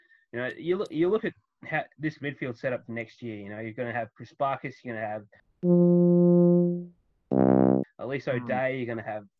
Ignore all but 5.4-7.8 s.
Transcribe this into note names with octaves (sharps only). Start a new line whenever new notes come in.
F3
C2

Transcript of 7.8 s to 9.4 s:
Elise Mm. O'Dea, you're going to have